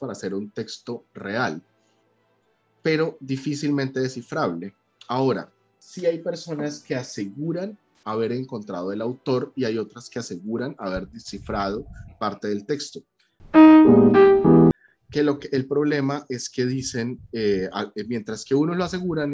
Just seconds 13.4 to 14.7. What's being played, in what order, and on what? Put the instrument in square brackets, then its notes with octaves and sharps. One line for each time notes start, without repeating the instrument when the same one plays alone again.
[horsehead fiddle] D#4
[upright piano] A#2 G#3 B3 G4
[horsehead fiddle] G4
[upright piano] E3 G#3 B3 G4